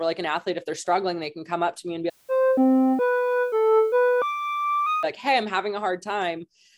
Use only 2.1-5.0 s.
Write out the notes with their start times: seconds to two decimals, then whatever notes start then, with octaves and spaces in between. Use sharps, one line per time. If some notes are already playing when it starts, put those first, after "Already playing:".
2.29 C5
2.57 C4
2.99 B4
3.52 A4
3.92 B4
4.22 D6
4.86 D#6